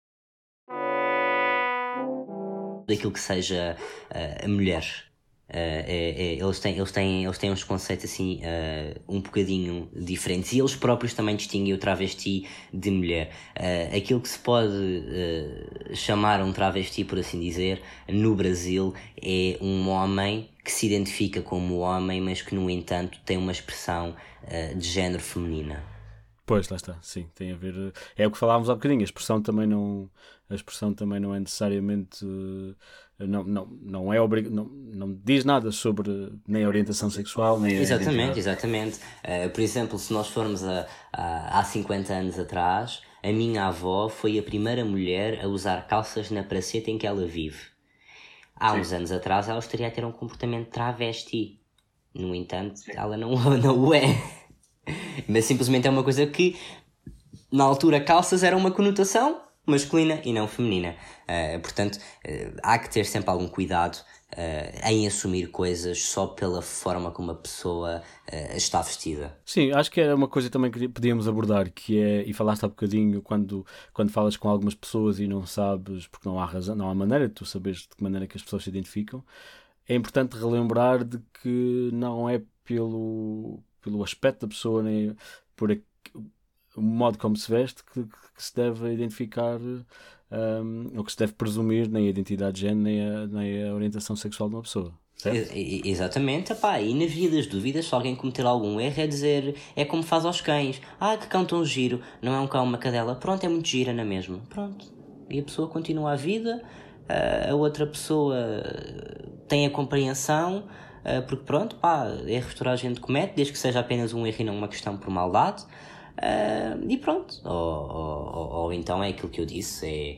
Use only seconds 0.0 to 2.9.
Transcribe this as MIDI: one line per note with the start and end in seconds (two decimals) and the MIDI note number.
0.71 1.65 50
0.71 2.03 59
0.71 1.65 65
0.71 1.65 73
1.95 2.20 38
1.95 2.20 60
2.27 2.79 45
2.27 2.79 52
2.27 2.79 55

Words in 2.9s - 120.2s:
tudo aquilo que seja uh, a mulher é, é, eles, têm, eles, têm, eles têm uns conceitos assim uh, um bocadinho diferentes e eles próprios também distinguem o travesti de mulher. Uh, aquilo que se pode uh, chamar um travesti, por assim dizer, no Brasil é um homem que se identifica como homem, mas que no entanto tem uma expressão de género feminina. Pois, lá está, sim, tem a ver. É o que falávamos há bocadinho, a expressão também não, a expressão também não é necessariamente. Não, não, não, é obrig, não, não diz nada sobre nem a orientação sexual, nem a Exatamente, exatamente. Uh, por exemplo, se nós formos a, a, há 50 anos atrás, a minha avó foi a primeira mulher a usar calças na praceta em que ela vive. Há sim. uns anos atrás ela estaria a ter um comportamento travesti. No entanto, sim. ela não, não o é. Mas simplesmente é uma coisa que, na altura, calças era uma conotação masculina e não feminina. Uh, portanto, uh, há que ter sempre algum cuidado uh, em assumir coisas só pela forma como a pessoa está vestida. Sim, acho que era uma coisa também que podíamos abordar, que é, e falaste há bocadinho, quando, quando falas com algumas pessoas e não sabes, porque não há razão, não há maneira de tu saberes de que maneira que as pessoas se identificam, é importante relembrar de que não é pelo pelo aspecto da pessoa, nem por o modo como se veste, que, que se deve identificar um, ou que se deve presumir nem a identidade de género, nem a, nem a orientação sexual de uma pessoa. Certo? Exatamente, epá, e na via das dúvidas, se alguém cometer algum erro, é dizer, é como faz aos cães: ah, que cão tão giro, não é um cão, uma cadela, pronto, é muito gira na mesma, pronto. E a pessoa continua a vida, a outra pessoa tem a compreensão, uh, porque pronto, pá, erros toda a gente comete, desde que seja apenas um erro e não uma questão por maldade. Uh, e pronto, ou, ou, ou, então é aquilo que eu disse,